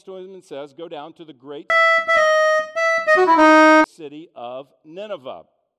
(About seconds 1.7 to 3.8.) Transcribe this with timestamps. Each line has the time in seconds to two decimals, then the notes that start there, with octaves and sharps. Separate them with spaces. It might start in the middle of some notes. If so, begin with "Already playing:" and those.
Already playing: E5
2.08 E5
2.16 D#5
2.76 E5
3.07 D#5
3.17 F#4
3.27 E4
3.37 D#4